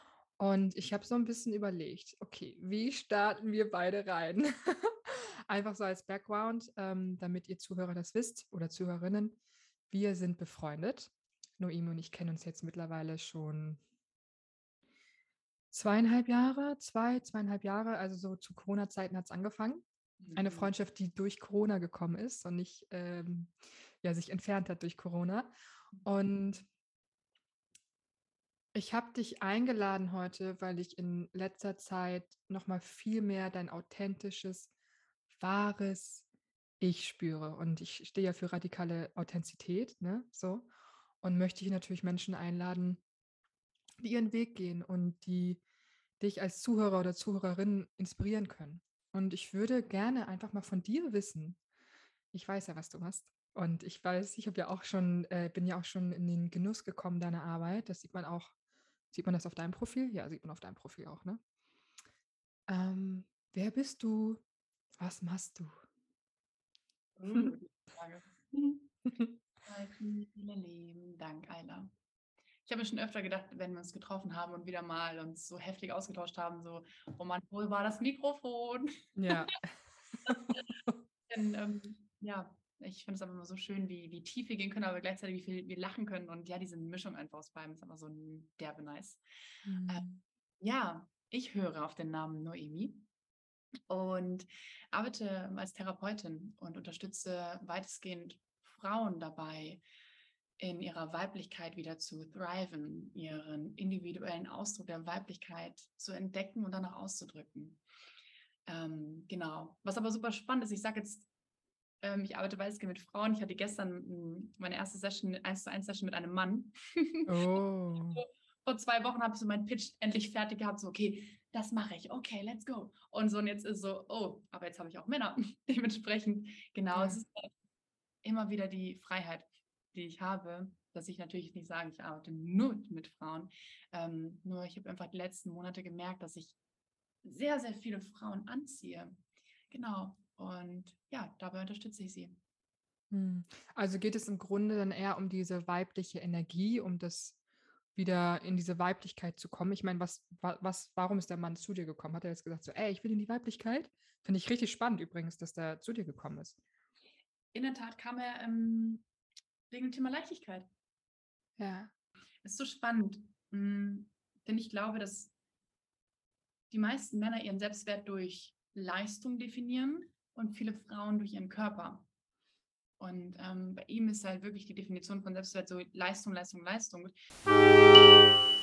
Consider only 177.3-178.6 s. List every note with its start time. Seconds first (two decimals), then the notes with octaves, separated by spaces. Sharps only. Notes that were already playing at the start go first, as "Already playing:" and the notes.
177.47 G#2 G4
177.95 F#7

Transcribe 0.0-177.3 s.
Und ich habe so ein bisschen überlegt, okay, wie starten wir beide rein? Einfach so als Background, ähm, damit ihr Zuhörer das wisst oder Zuhörerinnen. Wir sind befreundet. Noemi und ich kennen uns jetzt mittlerweile schon zweieinhalb Jahre, zwei, zweieinhalb Jahre. Also so zu Corona-Zeiten hat es angefangen. Eine mhm. Freundschaft, die durch Corona gekommen ist und nicht ähm, ja, sich entfernt hat durch Corona. Und ich habe dich eingeladen heute, weil ich in letzter Zeit nochmal viel mehr dein authentisches, wahres Ich spüre. Und ich stehe ja für radikale Authentizität, ne? So. Und möchte ich natürlich Menschen einladen, die ihren Weg gehen und die dich als Zuhörer oder Zuhörerin inspirieren können. Und ich würde gerne einfach mal von dir wissen. Ich weiß ja, was du machst. Und ich weiß, ich habe ja auch schon, äh, bin ja auch schon in den Genuss gekommen deiner Arbeit. Das sieht man auch, sieht man das auf deinem Profil? Ja, sieht man auf deinem Profil auch, ne? Ähm, wer bist du? Was machst du? Uh, Frage. vielen lieben Dank, Ayla. Ich habe mir schon öfter gedacht, wenn wir uns getroffen haben und wieder mal uns so heftig ausgetauscht haben, so, oh Mann, wo war das Mikrofon? Ja. Denn, ähm, ja, ich finde es aber immer so schön, wie, wie tief wir gehen können, aber gleichzeitig wie viel wir lachen können. Und ja, diese Mischung einfach aus beidem ist einfach so ein derbe nice. Mhm. Ähm, ja, ich höre auf den Namen Noemi und arbeite als Therapeutin und unterstütze weitestgehend Frauen dabei, in ihrer Weiblichkeit wieder zu thriven, ihren individuellen Ausdruck der Weiblichkeit zu entdecken und dann auch auszudrücken. Ähm, genau. Was aber super spannend ist, ich sage jetzt, ähm, ich arbeite weitestgehend mit Frauen. Ich hatte gestern hm, meine erste Session, 1 zu 1 Session mit einem Mann. Oh. Vor zwei Wochen habe ich so meinen Pitch endlich fertig gehabt, so, okay, das mache ich, okay, let's go. Und so, und jetzt ist so, oh, aber jetzt habe ich auch Männer. Dementsprechend, genau, ja. es ist immer wieder die Freiheit die ich habe, dass ich natürlich nicht sage, ich arbeite nur mit Frauen. Ähm, nur ich habe einfach die letzten Monate gemerkt, dass ich sehr, sehr viele Frauen anziehe. Genau. Und ja, dabei unterstütze ich sie. Hm. Also geht es im Grunde dann eher um diese weibliche Energie, um das wieder in diese Weiblichkeit zu kommen. Ich meine, was, was, warum ist der Mann zu dir gekommen? Hat er jetzt gesagt, so, ey, ich will in die Weiblichkeit? Finde ich richtig spannend übrigens, dass der zu dir gekommen ist. In der Tat kam er ähm, wegen dem Thema Leichtigkeit. Ja. Es ist so spannend, hm, denn ich glaube, dass die meisten Männer ihren Selbstwert durch Leistung definieren und viele Frauen durch ihren Körper. Und ähm, bei ihm ist halt wirklich die Definition von Selbstwert so Leistung, Leistung, Leistung.